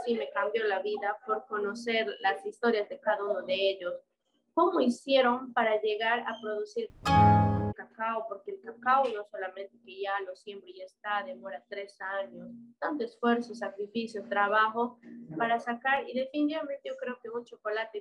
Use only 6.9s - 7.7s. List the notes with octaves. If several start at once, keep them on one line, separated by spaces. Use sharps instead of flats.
E2 G#2 C#4 G#5 D#6